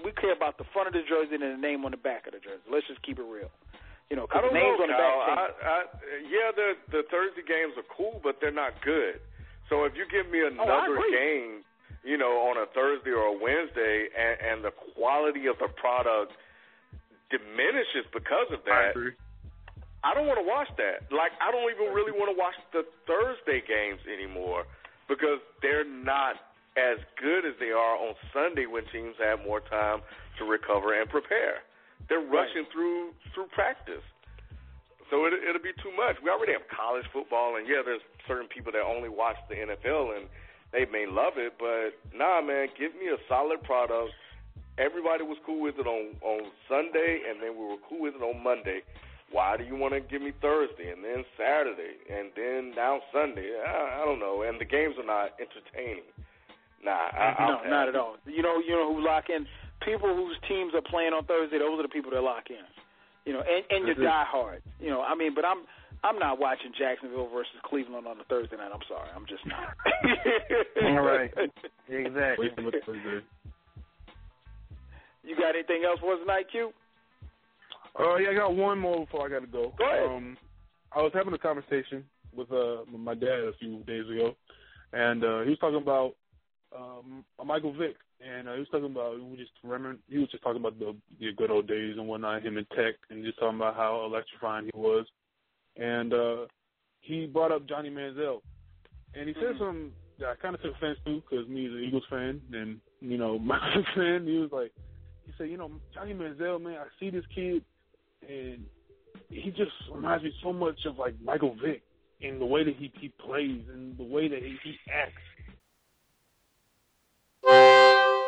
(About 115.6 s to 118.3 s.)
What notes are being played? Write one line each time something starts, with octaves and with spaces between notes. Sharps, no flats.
G4 C5